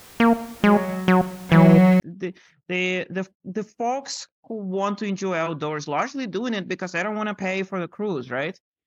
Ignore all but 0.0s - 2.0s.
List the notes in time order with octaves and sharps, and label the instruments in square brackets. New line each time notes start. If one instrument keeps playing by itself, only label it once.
[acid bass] A#3
[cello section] F#3 [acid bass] G#3
[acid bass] F#3
[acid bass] E3 [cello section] F#3